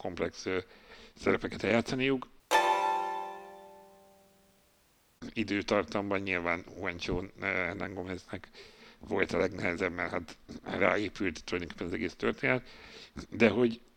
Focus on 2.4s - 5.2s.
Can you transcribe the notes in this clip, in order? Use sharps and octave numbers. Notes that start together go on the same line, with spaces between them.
F3 G3 A5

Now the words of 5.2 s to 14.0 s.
Időtartamban nyilván Juancho Hernán Gomeznek volt a legnehezebb, mert hát ráépült tulajdonképpen az egész történet, de hogy,